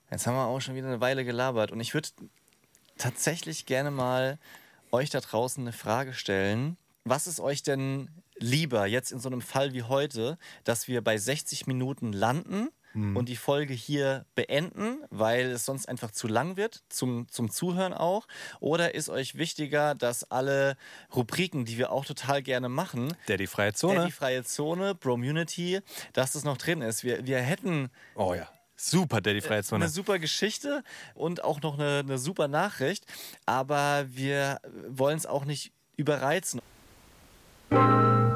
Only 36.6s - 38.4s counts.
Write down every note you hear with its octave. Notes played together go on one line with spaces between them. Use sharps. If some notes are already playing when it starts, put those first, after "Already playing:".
A#2 G#3 C4 D4 G4 A#4 C5 E6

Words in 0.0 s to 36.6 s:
Jetzt haben wir auch schon wieder eine Weile gelabert und ich würde tatsächlich gerne mal euch da draußen eine Frage stellen. Was ist euch denn lieber jetzt in so einem Fall wie heute, dass wir bei 60 Minuten landen und die Folge hier beenden, weil es sonst einfach zu lang wird, zum, zum Zuhören auch? Oder ist euch wichtiger, dass alle Rubriken, die wir auch total gerne machen, Der die freie Zone. der die freie Zone, Bromunity, dass das noch drin ist? Wir, wir hätten oh ja. Super, der die freie Zone. eine super Geschichte und auch noch eine, eine super Nachricht, aber wir wollen es auch nicht überreizen.